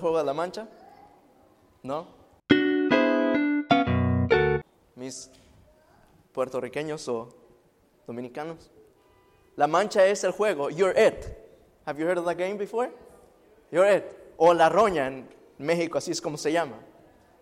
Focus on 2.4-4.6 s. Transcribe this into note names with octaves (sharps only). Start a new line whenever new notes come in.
D4 F#4
B3 D4 E4 G#4 A#4 C5
D4
B3 C#4 F5
F#2 B2
D2 F#4 A4 A#4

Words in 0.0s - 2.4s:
juego de la mancha? ¿No?